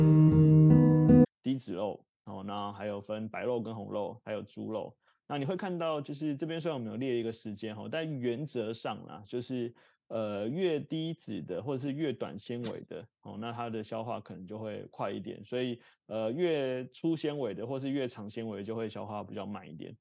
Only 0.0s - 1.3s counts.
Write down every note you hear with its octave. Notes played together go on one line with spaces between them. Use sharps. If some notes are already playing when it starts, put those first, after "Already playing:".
Already playing: D#3 G3
D#3
B3
B3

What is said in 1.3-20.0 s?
低脂肉哦，那还有分白肉跟红肉，还有猪肉。那你会看到，就是这边虽然我们有列一个时间哈，但原则上啦，就是。呃，越低脂的或者是越短纤维的哦，那它的消化可能就会快一点。所以呃，越粗纤维的或是越长纤维就会消化比较慢一点。